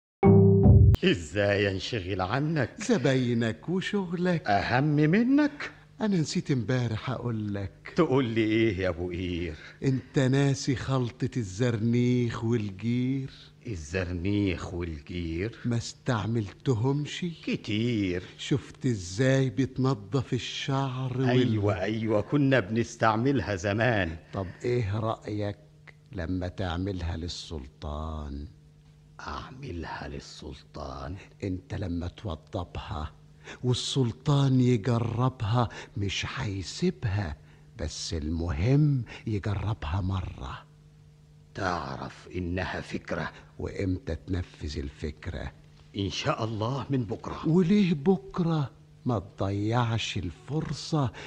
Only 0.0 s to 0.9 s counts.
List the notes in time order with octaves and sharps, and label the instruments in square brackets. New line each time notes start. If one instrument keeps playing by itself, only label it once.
[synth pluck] G#2 E3 G3 G4
C2 F2 G#2 C3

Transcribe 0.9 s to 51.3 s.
إزاي انشغل عنك؟ زباينك وشغلك. أهم منك؟ أنا نسيت امبارح أقول لك. تقول لي إيه يا أبو قير أنت ناسي خلطة الزرنيخ والجير. الزرنيخ والجير. ما استعملتهمش؟ كتير. شفت إزاي بتنظف الشعر وال... أيوه أيوه كنا بنستعملها زمان. طب إيه رأيك لما تعملها للسلطان؟ أعملها للسلطان؟ أنت لما توضبها والسلطان يجربها مش هيسيبها بس المهم يجربها مرة. تعرف إنها فكرة وإمتى تنفذ الفكرة؟ إن شاء الله من بكرة. وليه بكرة؟ ما تضيعش الفرصة.